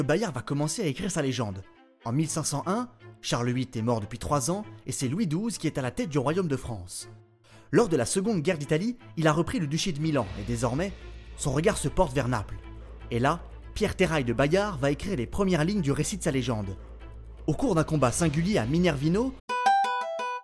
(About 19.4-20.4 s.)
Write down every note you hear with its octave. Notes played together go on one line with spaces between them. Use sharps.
B4
G5
B4
E5
B4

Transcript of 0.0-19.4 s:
Bayard va commencer à écrire sa légende. En 1501, Charles VIII est mort depuis trois ans et c'est Louis XII qui est à la tête du royaume de France. Lors de la seconde guerre d'Italie, il a repris le duché de Milan et désormais, son regard se porte vers Naples. Et là, Pierre Terraille de Bayard va écrire les premières lignes du récit de sa légende. Au cours d'un combat singulier à Minervino,